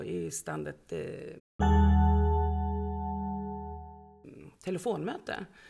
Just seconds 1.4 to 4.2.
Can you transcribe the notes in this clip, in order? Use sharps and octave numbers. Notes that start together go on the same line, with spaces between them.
D#2 G3 G#4 F#5 A5